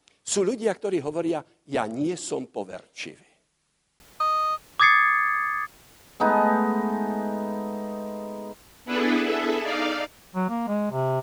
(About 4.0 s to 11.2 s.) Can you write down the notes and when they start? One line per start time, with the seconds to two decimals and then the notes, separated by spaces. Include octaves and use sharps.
4.20 D#5
4.80 D6 D#6 G#6 A6 C7 C#7
6.20 G#3 A3 B3 D#4
8.85 B3 D4 E4 G#4 A4 B4
9.20 G#4 A4 E5
9.62 D#4 D5 F5
10.35 F#3
10.49 A#3
10.68 G#3
10.91 C3